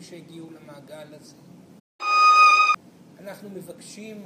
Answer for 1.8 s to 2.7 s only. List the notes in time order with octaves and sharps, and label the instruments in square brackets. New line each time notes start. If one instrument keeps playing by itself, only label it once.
[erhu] D#6